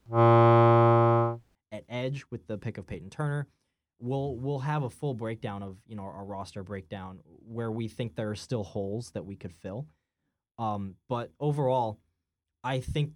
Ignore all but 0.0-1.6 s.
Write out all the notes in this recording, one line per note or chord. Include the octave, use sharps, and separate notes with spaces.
A#2